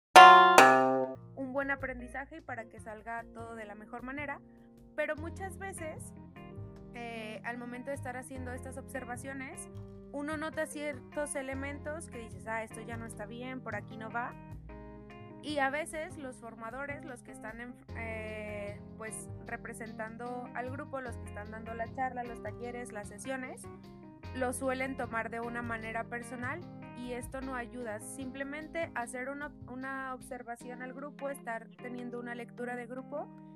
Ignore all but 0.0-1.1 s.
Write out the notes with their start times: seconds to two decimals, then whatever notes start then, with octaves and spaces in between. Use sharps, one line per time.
0.16 F#3 F4
0.58 C3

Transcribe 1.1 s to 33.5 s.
un buen aprendizaje y para que salga todo de la mejor manera. Pero muchas veces, eh, al momento de estar haciendo estas observaciones, uno nota ciertos elementos que dices, ah, esto ya no está bien, por aquí no va. Y a veces los formadores, los que están eh, pues representando al grupo, los que están dando la charla, los talleres, las sesiones, lo suelen tomar de una manera personal y esto no ayuda. Simplemente hacer una, una, observación al grupo, estar teniendo una lectura de grupo,